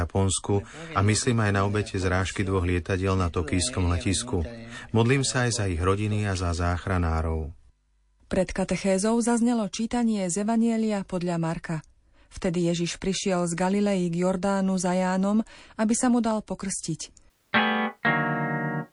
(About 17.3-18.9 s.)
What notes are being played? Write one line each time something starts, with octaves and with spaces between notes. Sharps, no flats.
G3 A3 B3 E4 G#4
D3 D#3 F#3 A#3